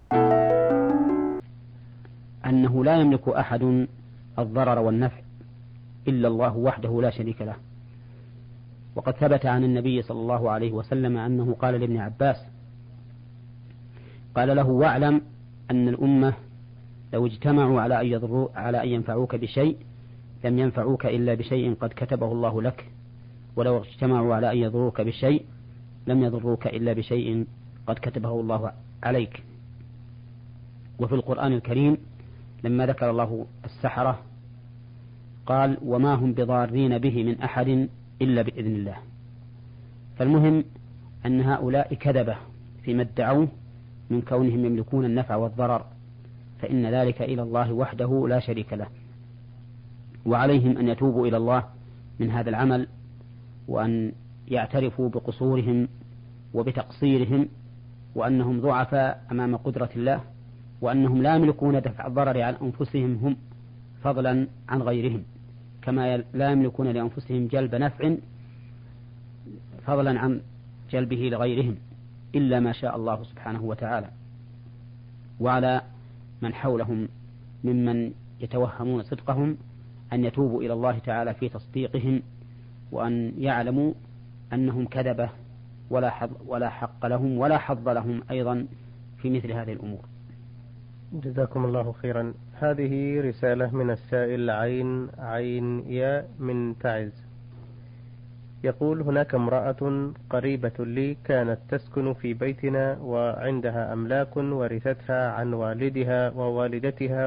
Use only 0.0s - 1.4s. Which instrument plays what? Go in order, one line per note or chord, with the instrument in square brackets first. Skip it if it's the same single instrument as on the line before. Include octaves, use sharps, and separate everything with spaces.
[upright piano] B2 A3 E4 A4 [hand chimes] F#5
[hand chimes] E5
B4
C#4
D4
F#4